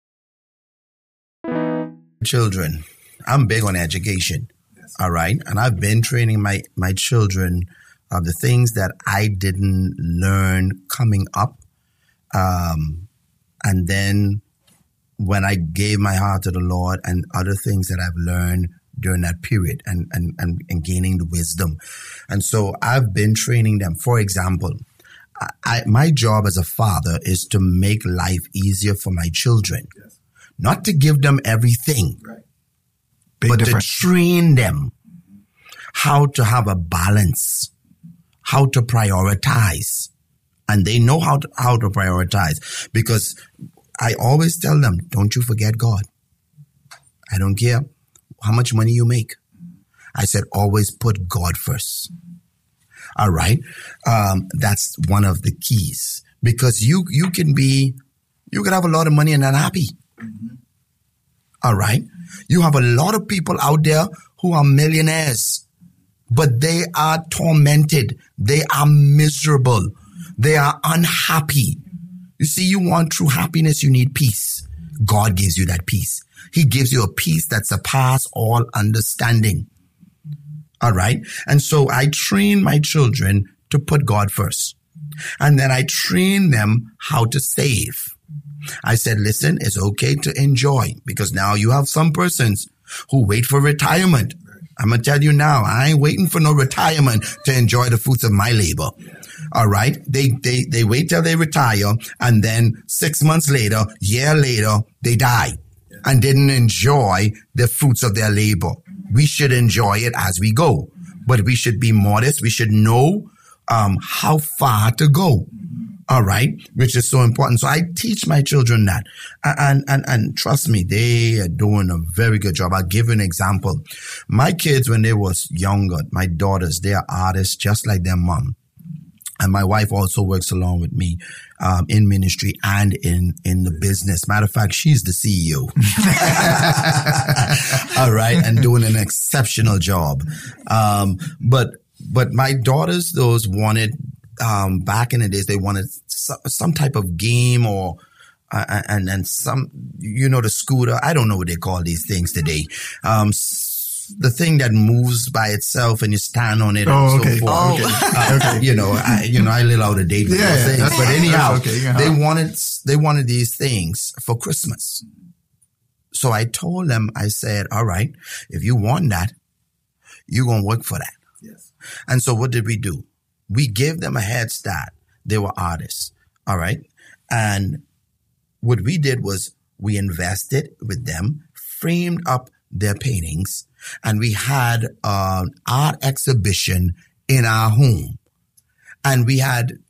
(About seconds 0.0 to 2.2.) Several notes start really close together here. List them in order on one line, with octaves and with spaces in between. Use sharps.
E4 B3 E3 D#4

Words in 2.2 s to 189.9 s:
children. I'm big on education. Yes. All right. And I've been training my, my children of the things that I didn't learn coming up. Um, and then when I gave my heart to the Lord and other things that I've learned during that period and, and, and, and gaining the wisdom. And so I've been training them. For example, I, my job as a father is to make life easier for my children, yes. not to give them everything, right. but difference. to train them how to have a balance, how to prioritize. And they know how to, how to prioritize because I always tell them, don't you forget God. I don't care how much money you make. I said, always put God first. All right. Um, that's one of the keys because you, you can be, you can have a lot of money and not happy. Mm-hmm. All right. You have a lot of people out there who are millionaires, but they are tormented. They are miserable. They are unhappy. You see, you want true happiness. You need peace. God gives you that peace. He gives you a peace that surpasses all understanding. All right. And so I train my children to put God first. And then I train them how to save. I said, listen, it's okay to enjoy because now you have some persons who wait for retirement. I'm going to tell you now, I ain't waiting for no retirement to enjoy the fruits of my labor. All right. They, they, they wait till they retire and then six months later, year later, they die and didn't enjoy the fruits of their labor we should enjoy it as we go, but we should be modest. We should know um, how far to go. All right, which is so important. So I teach my children that, and and and trust me, they are doing a very good job. I'll give you an example. My kids, when they was younger, my daughters, they are artists just like their mom and my wife also works along with me um, in ministry and in in the business. Matter of fact, she's the CEO. All right, and doing an exceptional job. Um, but but my daughters, those wanted um, back in the days, they wanted some type of game or. Uh, and and some, you know, the scooter. I don't know what they call these things today. Um, the thing that moves by itself and you stand on it oh, and okay. so forth. Oh. Okay. Uh, okay. You know, I, you know, I little out of date with yeah, things, but anyhow, okay. uh-huh. they wanted, they wanted these things for Christmas. So I told them, I said, all right, if you want that, you're going to work for that. Yes. And so what did we do? We gave them a head start. They were artists. All right. And what we did was we invested with them, framed up their paintings, and we had an art exhibition in our home. And we had